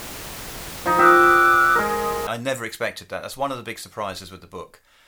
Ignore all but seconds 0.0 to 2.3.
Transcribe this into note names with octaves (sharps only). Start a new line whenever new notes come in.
F3 D#4
D#5 E5 G5 D6 E6 F#6
G#3 A#4